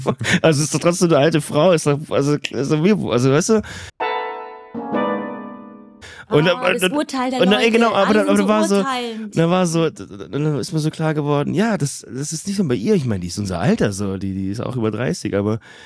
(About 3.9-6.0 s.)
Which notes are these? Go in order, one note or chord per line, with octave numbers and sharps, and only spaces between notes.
A4 B4 E5 F#5 A5 A#5
A#3 C#4
G#3 B3 D#4 B4 D5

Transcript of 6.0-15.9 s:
Und Ah, das Urteil der und dann, Leute. genau, aber dann, aber dann war so, dann war so, dann ist mir so klar geworden, ja, das, das ist nicht nur bei ihr, ich meine, die ist unser Alter so, die, die ist auch über 30, aber